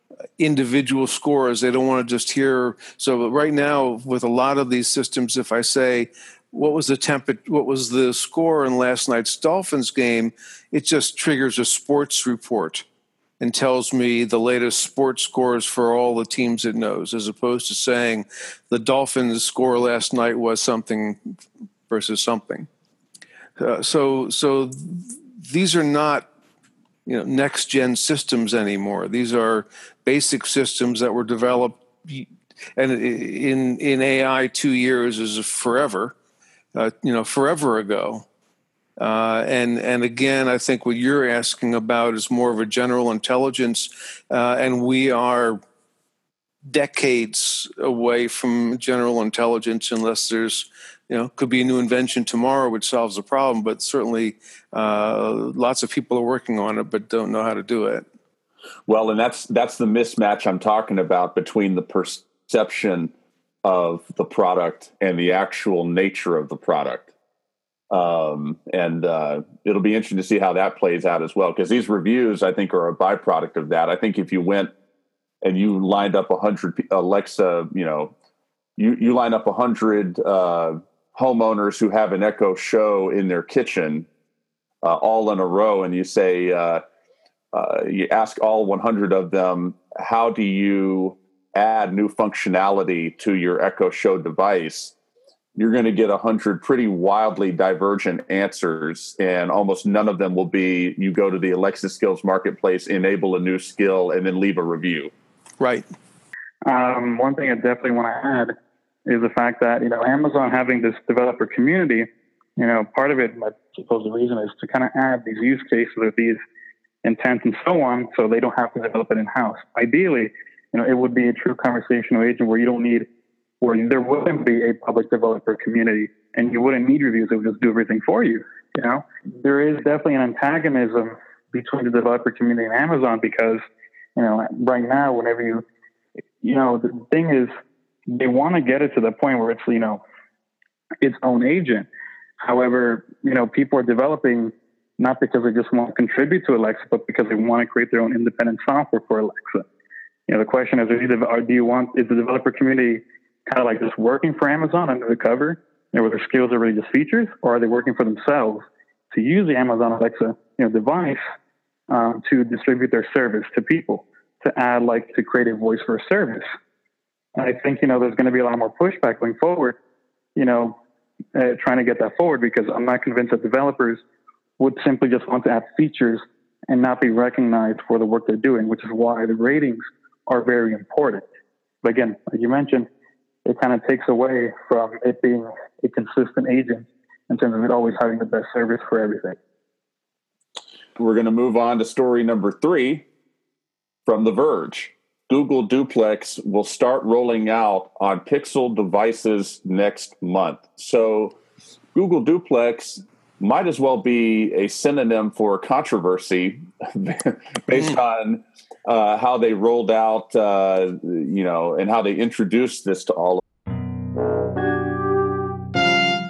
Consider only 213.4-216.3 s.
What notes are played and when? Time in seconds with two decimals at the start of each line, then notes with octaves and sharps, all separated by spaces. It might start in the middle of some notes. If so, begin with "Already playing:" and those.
213.67 F#2 B2
214.15 B1 G2 E3
214.56 D4 F#4 G4 G#6
215.75 C#3 F3 G3 F5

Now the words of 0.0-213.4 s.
individual scores. They don't want to just hear. So right now, with a lot of these systems, if I say, what was the temp what was the score in last night's Dolphins game, it just triggers a sports report and tells me the latest sports scores for all the teams it knows, as opposed to saying the Dolphins' score last night was something versus something. Uh, so, so these are not you know next gen systems anymore. These are basic systems that were developed, and in in AI, two years is forever. Uh, you know, forever ago. Uh, and and again, I think what you're asking about is more of a general intelligence, uh, and we are decades away from general intelligence unless there's you know could be a new invention tomorrow which solves the problem but certainly uh, lots of people are working on it but don't know how to do it well and that's that's the mismatch i'm talking about between the perception of the product and the actual nature of the product um, and uh, it'll be interesting to see how that plays out as well, because these reviews, I think, are a byproduct of that. I think if you went and you lined up a hundred Alexa, you know, you you line up a hundred uh, homeowners who have an Echo Show in their kitchen, uh, all in a row, and you say, uh, uh, you ask all 100 of them, how do you add new functionality to your Echo Show device? you're going to get a hundred pretty wildly divergent answers, and almost none of them will be you go to the Alexa Skills Marketplace, enable a new skill, and then leave a review. Right. Um, one thing I definitely want to add is the fact that you know Amazon having this developer community, you know, part of it, I suppose the reason is to kind of add these use cases or these intents and so on, so they don't have to develop it in house. Ideally, you know, it would be a true conversational agent where you don't need where there wouldn't be a public developer community and you wouldn't need reviews. It would just do everything for you. You know, there is definitely an antagonism between the developer community and Amazon because, you know, right now, whenever you, you know, the thing is, they want to get it to the point where it's, you know, its own agent. However, you know, people are developing not because they just want to contribute to Alexa, but because they want to create their own independent software for Alexa. You know, the question is, do you want, is the developer community kind of like just working for Amazon under the cover, you know, where their skills are really just features, or are they working for themselves to use the Amazon Alexa you know, device um, to distribute their service to people, to add like to create a voice for a service? And I think you know there's going to be a lot more pushback going forward, you know, uh, trying to get that forward because I'm not convinced that developers would simply just want to add features and not be recognized for the work they're doing, which is why the ratings are very important. But again, like you mentioned, it kind of takes away from it being a consistent agent in terms of it always having the best service for everything. We're going to move on to story number three from The Verge. Google Duplex will start rolling out on Pixel devices next month. So, Google Duplex might as well be a synonym for controversy based mm. on uh, how they rolled out, uh, you know, and how they introduced this to all